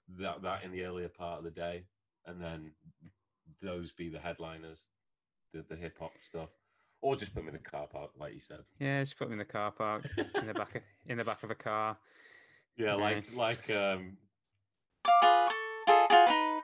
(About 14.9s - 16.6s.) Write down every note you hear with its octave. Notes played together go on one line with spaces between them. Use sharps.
F5 D6
F4 G#4 B4
A4 C#6
F4 G#4 A4 D#5
F4 F#4 G#4
D#4 F#4 B4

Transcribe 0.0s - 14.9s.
that that in the earlier part of the day, and then those be the headliners, the the hip hop stuff, or just put me in the car park, like you said. Yeah, just put me in the car park in the back of, in the back of a car. Yeah, like Nice. like um